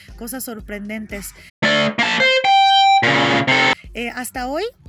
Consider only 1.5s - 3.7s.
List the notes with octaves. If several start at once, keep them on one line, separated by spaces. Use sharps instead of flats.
A3 D5
A#3 A5
C5
G5
A#2 C#3
C3 A4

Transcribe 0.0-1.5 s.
cosas sorprendentes.